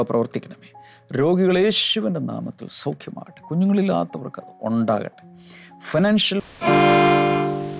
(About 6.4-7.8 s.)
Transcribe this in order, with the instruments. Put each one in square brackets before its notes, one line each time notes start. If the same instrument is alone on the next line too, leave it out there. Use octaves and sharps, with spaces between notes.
[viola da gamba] D3 G3 F4